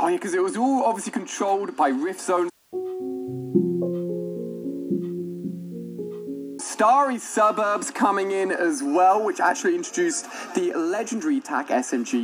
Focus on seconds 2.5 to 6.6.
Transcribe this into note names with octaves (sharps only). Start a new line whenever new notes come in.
F#4
C4
C3
F3
C5
G#4
A#3
C#4
F3
F4
F3
A#3
G#4
C#4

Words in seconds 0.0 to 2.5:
Oh yeah, because it was all obviously controlled by Rift Zone.